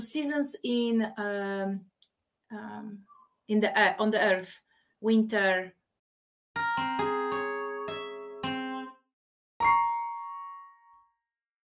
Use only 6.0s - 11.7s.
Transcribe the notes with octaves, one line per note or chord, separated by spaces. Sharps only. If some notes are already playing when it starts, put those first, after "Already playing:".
A#4
C4
G#4
C#5
E5
C4
A#5 C#6 C7